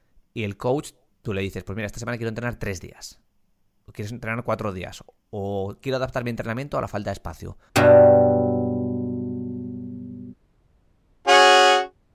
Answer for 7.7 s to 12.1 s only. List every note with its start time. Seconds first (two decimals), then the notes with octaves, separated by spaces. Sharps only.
7.76 G2 B2 F#3 G3
11.28 C#4 F#4 G#4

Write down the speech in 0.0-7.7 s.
Y el coach, tú le dices, pues mira, esta semana quiero entrenar tres días. O quieres entrenar cuatro días. O quiero adaptar mi entrenamiento a la falta de espacio.